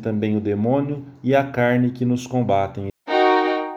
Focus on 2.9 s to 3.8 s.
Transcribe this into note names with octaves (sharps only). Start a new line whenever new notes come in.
D#4 F#4 A#4 G5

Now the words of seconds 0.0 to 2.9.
também o demônio e a carne que nos combatem